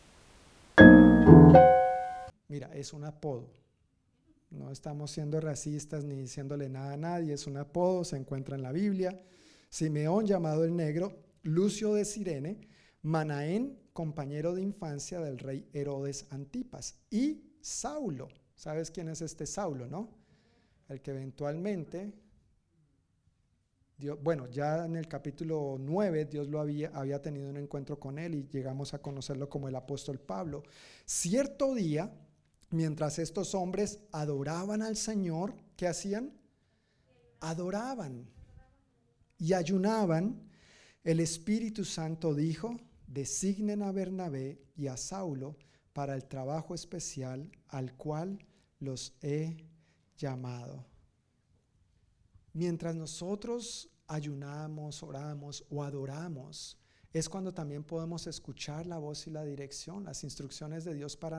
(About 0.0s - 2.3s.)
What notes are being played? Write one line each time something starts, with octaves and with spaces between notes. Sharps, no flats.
B1 A#3 D#4 C5 G#6
E2 D3 E3
C5 F#5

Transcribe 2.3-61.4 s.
mira, es un apodo, No estamos siendo racistas ni diciéndole nada a nadie, es un apodo, se encuentra en la Biblia. Simeón llamado el negro, Lucio de Sirene, Manaén, compañero de infancia del rey Herodes Antipas, y Saulo. ¿Sabes quién es este Saulo, no? El que eventualmente, bueno, ya en el capítulo 9 Dios lo había, había tenido un encuentro con él y llegamos a conocerlo como el apóstol Pablo. Cierto día, mientras estos hombres adoraban al Señor, ¿qué hacían? Adoraban y ayunaban. El Espíritu Santo dijo, designen a Bernabé y a Saulo para el trabajo especial al cual los he llamado. Mientras nosotros ayunamos, oramos o adoramos, es cuando también podemos escuchar la voz y la dirección, las instrucciones de Dios para